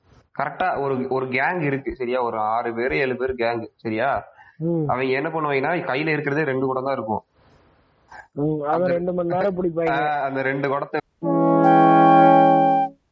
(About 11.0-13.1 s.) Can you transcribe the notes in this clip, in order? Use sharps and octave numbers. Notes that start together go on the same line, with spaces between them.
E3 G#3 C#4
G5